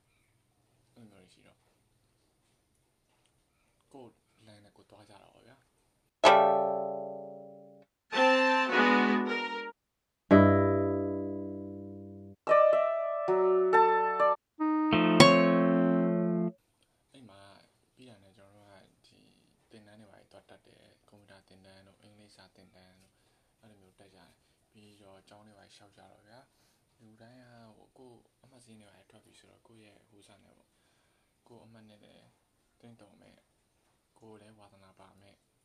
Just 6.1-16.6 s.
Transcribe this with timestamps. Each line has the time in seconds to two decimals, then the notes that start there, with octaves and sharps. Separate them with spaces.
6.24 C#3 G3 A4 E5
8.12 C4 A5
8.71 G#3 B3 D4 F#4
9.28 A#4
10.31 G2 E4 D#5
12.47 D5 D#5 E6
12.73 E5
13.28 F#3
13.73 A4 A5
14.20 D5
14.60 D#4
14.93 F3 A3
15.20 C4 C#5 C#6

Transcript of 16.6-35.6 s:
အဲ့မှာပြီးရတယ်ကျွန်တော်တို့ကဒီတင်တန်းတွေပါတွားတက်တယ်ကွန်ပျူတာတင်တန်းတို့အင်္ဂလိပ်စာတင်တန်းတို့အဲ့လိုမျိုးတက်ကြတယ်ပြီးတော့အကြောင်းတွေပါရှောက်ကြတော့ဗျာလူတိုင်းကဟိုကိုအမှတ်စင်းတွေထွက်ပြီဆိုတော့ကိုရဲ့ဟိုစားနေပေါ့ကိုအမှတ်နဲ့လည်းတင်းတုံမဲ့ကိုလည်းဝါသနာပါမဲ့